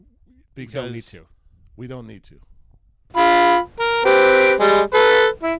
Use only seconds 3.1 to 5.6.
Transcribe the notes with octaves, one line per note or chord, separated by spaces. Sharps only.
F4 F5 B5
A#4
C4 G4 B4
G3 G#3
A4 B4
E4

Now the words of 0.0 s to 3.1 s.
d- we don't need to. We don't need to.